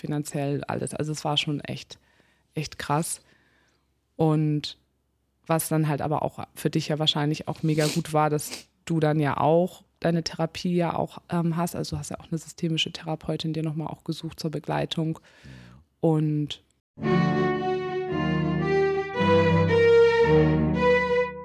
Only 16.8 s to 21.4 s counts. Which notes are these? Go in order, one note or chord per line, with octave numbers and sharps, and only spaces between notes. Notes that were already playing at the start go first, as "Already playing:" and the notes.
D2 D3 F3 F#4
F#4
D#2 D#3 F#3 F4
G4
G2 E3 B4
A#4
D#2 D#3 F#3
B4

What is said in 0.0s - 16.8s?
finanziell alles. Also es war schon echt, echt krass. Und was dann halt aber auch für dich ja wahrscheinlich auch mega gut war, dass du dann ja auch deine Therapie ja auch ähm, hast. Also du hast ja auch eine systemische Therapeutin dir nochmal auch gesucht zur Begleitung. Und